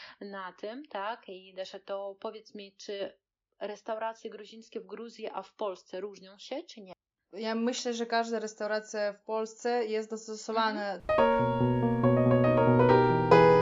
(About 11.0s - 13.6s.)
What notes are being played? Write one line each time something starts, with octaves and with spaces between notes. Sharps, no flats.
D#5
A#3 A#4 C#5
B2
B2
A#3
B2 C#5
D#5
B2
C#5
D#4 D#5
A#4 C#5
B2
B4
D#4 G4 A#4
E3
E3 G#4 B4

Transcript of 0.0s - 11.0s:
na tym, tak? I Dasza, to powiedz mi, czy restauracje gruzińskie w Gruzji, a w Polsce różnią się, czy nie? Ja myślę, że każda restauracja w Polsce jest dostosowana mhm.